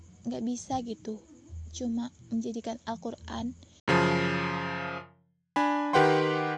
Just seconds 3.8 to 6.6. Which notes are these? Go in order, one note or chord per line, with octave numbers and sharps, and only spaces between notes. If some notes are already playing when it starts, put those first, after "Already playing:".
F#2 C#3 F3 A5
D4 G#5 B5
D#3 G4 B4 F#5 G5 C6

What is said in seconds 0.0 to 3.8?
nggak bisa gitu, cuma menjadikan Al-Quran